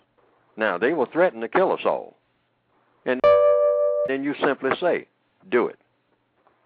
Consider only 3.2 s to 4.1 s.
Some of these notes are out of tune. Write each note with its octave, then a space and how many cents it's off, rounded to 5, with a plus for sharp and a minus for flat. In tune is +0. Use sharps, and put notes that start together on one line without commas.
B4 -10 D5 +0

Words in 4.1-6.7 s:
then you simply say, "Do it,"